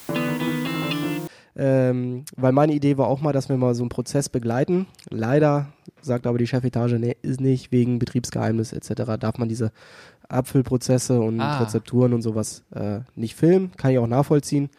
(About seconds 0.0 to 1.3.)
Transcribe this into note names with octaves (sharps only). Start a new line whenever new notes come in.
D3 E3
B3
D#3
E3 B3
D#3
E3 C4
D#3
D3 E3
D4
D#3 F3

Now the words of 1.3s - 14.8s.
Ähm, weil meine Idee war auch mal, dass wir mal so einen Prozess begleiten. Leider sagt aber die Chefetage, nee, ist nicht wegen Betriebsgeheimnis etc. darf man diese Abfüllprozesse und Ah. Rezepturen und sowas äh, nicht filmen. Kann ich auch nachvollziehen.